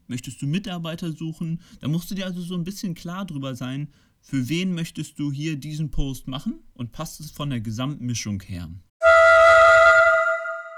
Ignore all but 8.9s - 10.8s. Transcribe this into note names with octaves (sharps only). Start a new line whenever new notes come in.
E5 D#6 F6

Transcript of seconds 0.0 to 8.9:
Möchtest du Mitarbeiter suchen? Da musst du dir also so ein bisschen klar drüber sein, für wen möchtest du hier diesen Post machen und passt es von der Gesamtmischung her.